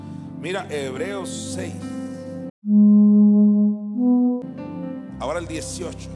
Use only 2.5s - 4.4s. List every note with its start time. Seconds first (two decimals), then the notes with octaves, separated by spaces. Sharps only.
2.64 G#3
3.95 B3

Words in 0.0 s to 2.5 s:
Mira Hebreos 6.